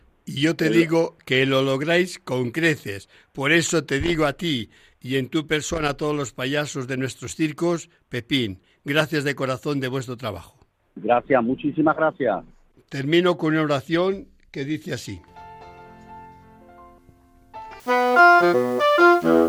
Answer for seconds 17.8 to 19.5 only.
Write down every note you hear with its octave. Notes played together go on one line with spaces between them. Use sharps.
B3
F4
F3
B2
D5
F4
E2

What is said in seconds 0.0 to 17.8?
Y yo te digo que lo lográis con creces. Por eso te digo a ti y en tu persona a todos los payasos de nuestros circos, Pepín, gracias de corazón de vuestro trabajo. Gracias, muchísimas gracias. Termino con una oración que dice así.